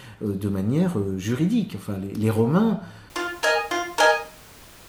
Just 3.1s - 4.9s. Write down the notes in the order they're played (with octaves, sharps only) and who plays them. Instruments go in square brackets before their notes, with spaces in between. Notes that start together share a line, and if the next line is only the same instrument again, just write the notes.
[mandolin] F4
A#4 D#5 G#5
F4
A#4 D#5 G#5